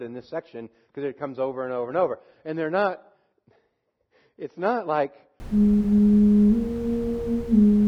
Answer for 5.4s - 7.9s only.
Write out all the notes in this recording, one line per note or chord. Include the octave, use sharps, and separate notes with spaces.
G#3
G#3
A#3
G#3